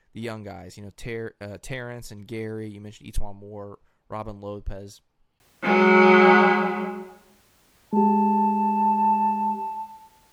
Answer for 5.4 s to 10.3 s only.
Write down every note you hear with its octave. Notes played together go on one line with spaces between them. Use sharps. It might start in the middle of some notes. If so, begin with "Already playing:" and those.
F#3 G#3
G#3 G4 A5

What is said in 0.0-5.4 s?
the young guys. You know, Ter- uh, Terrence and Gary. You mentioned E'Twaun Moore, Robin Lopez,